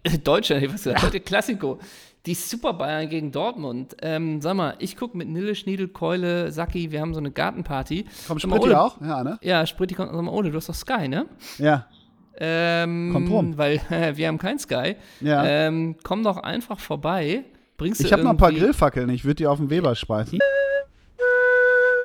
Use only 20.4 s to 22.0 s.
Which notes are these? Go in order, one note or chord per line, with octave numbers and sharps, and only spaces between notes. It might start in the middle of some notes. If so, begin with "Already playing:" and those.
Already playing: C#5
B4